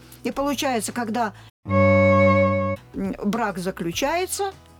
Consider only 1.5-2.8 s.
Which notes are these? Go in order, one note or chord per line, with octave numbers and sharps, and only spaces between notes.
G2 C#5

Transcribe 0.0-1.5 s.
И получается, когда